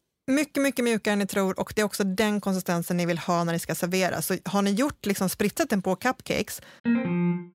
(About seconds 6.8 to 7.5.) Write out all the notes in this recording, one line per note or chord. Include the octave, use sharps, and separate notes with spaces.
A#3
C4
F3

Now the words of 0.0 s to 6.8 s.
mycket, mycket mjukare än ni tror och det är också den konsistensen ni vill ha när ni ska servera. Så har ni gjort, liksom spritsat den på cupcakes,